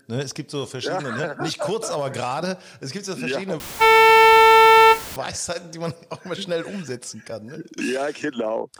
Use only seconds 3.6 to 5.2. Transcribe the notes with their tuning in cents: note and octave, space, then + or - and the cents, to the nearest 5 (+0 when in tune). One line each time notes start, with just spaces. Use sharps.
A4 +25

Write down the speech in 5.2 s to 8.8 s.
Weisheiten, die man auch mal schnell umsetzen kann. Ne? Ja, genau.